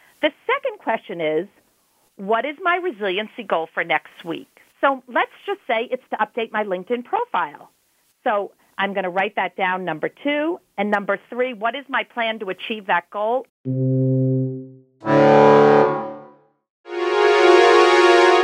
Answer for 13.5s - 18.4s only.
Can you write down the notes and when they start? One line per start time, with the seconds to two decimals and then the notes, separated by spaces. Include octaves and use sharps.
13.66 C3
15.03 D2 A2
16.84 F4 F#4 G#4 A#4 C#5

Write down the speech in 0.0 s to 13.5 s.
The second question is, what is my resiliency goal for next week? So let's just say it's to update my LinkedIn profile. So I'm going to write that down, number two. And number three, what is my plan to achieve that goal?